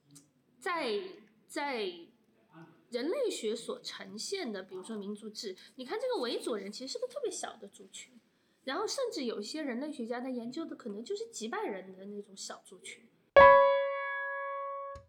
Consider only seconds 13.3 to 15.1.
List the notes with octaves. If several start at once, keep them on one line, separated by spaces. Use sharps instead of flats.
C#5 B5